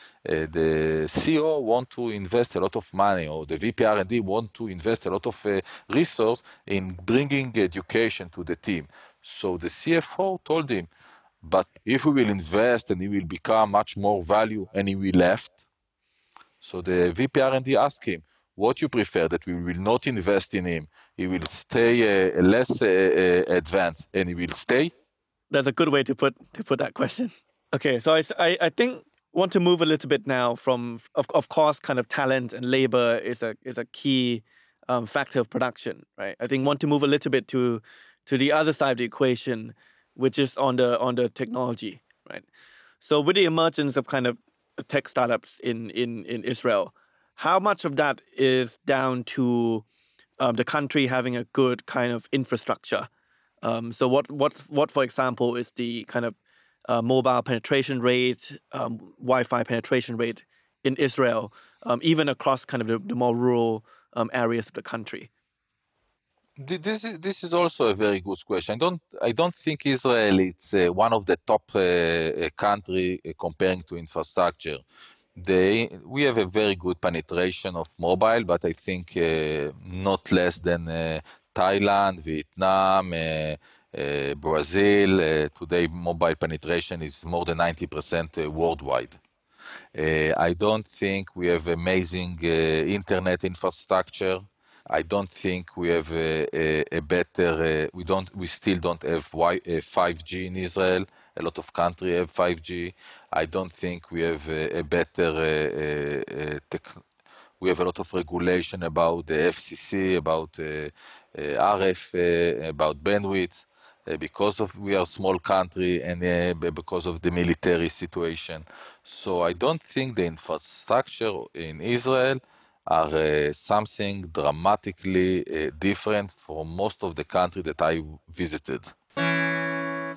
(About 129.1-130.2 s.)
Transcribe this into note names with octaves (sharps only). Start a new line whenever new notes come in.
E3 C#4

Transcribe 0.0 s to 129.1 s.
the CEO want to invest a lot of money, or the VP R&D want to invest a lot of resource in bringing education to the team. So the CFO told him, but if we will invest and he will become much more value and he will left. So the VP R&D asked him, what you prefer that we will not invest in him, he will stay uh, less uh, uh, advanced and he will stay that's a good way to put to put that question. Okay, so I, I, I think want to move a little bit now from of, of course kind of talent and labor is a is a key um, factor of production, right? I think want to move a little bit to to the other side of the equation, which is on the on the technology, right? So with the emergence of kind of tech startups in in in Israel, how much of that is down to um, the country having a good kind of infrastructure um, so what what what for example is the kind of uh, mobile penetration rate, um, Wi-Fi penetration rate in Israel, um, even across kind of the, the more rural um, areas of the country? This is this is also a very good question. I don't I don't think Israel is uh, one of the top uh, uh country uh, comparing to infrastructure. They we have a very good penetration of mobile, but I think uh, not less than Thailand, Vietnam, Brazil. Today, mobile penetration is more than 90% worldwide. Eh, I don't think we have amazing eh, internet infrastructure. I don't think we have a, a, better. We don't. We still don't have y, uh, 5G in Israel. A lot of countries have 5G. I don't think we have a, better we have a lot of regulation about the FCC, about RF, about bandwidth. because of we are small country and uh, because of the military situation. So I don't think the infrastructure in Israel are uh, something dramatically uh, different from most of the country that I visited.